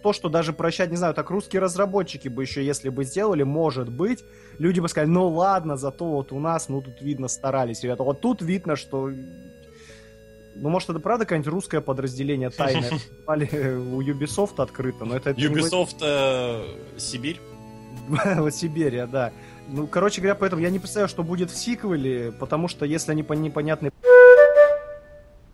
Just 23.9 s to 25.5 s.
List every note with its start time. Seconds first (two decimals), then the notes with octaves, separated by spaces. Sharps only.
24.05 B4
24.36 D5
24.55 D5